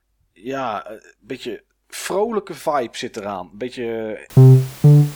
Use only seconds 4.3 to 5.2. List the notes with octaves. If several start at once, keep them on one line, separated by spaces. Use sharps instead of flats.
C3
D3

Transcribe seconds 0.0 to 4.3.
ja, een beetje vrolijke vibe zit eraan. Een beetje,